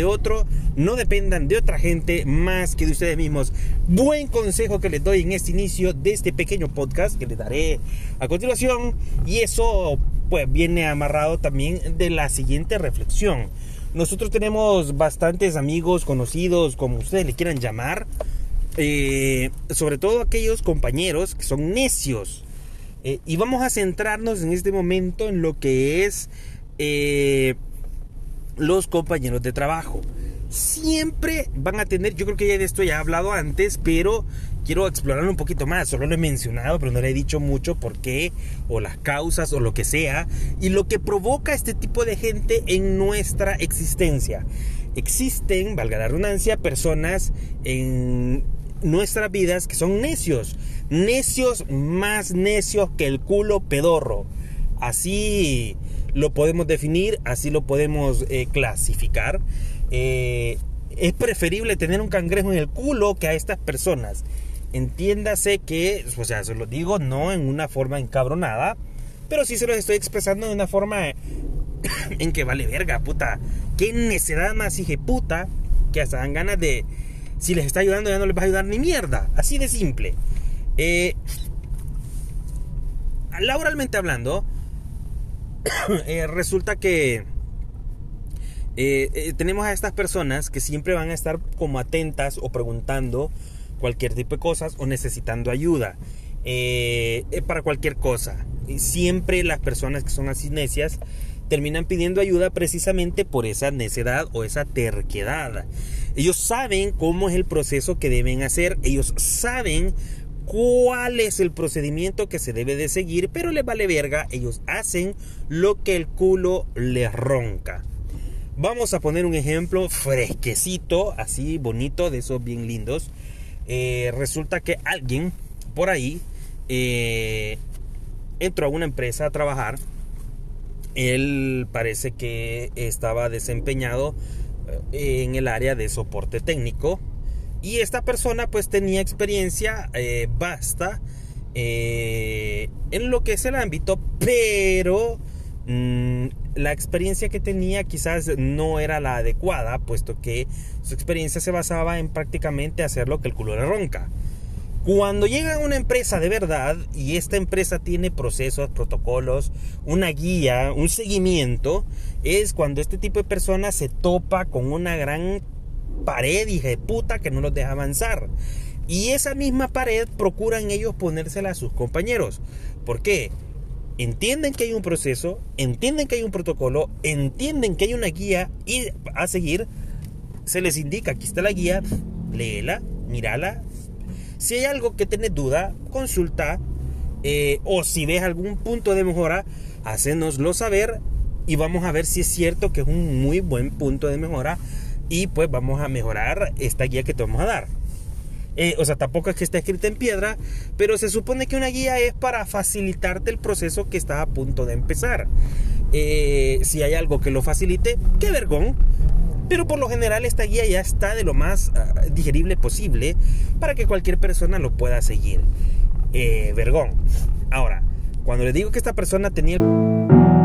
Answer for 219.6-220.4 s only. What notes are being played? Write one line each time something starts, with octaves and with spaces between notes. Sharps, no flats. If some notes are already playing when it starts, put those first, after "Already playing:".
Already playing: A2 E3 E4
E2 B2 F#3